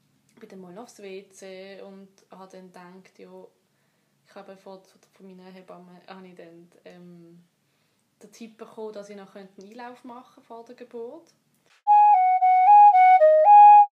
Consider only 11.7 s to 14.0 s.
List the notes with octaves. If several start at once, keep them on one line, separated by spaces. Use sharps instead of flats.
G#5
F#5
F#5
G#5
F#5
D#5
G#5